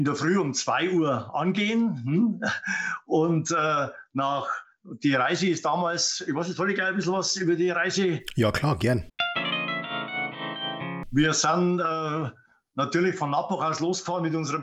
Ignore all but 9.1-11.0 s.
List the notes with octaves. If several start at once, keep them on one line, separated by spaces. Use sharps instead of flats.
F5
D3 F3 A#3 C#4 F4 E5
D5
D#5
E5
C#3 E3 A3 C4 D#4 F5
F#5
C#3 E3 A3 C4 D#4
G5
C#3 F3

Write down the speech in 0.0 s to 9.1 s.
der Früh um zwei Uhr angehen. Hm? Und äh, nach die Reise ist damals, ich weiß nicht, soll ich gleich ein bisschen was über die Reise? Ja, klar, gern.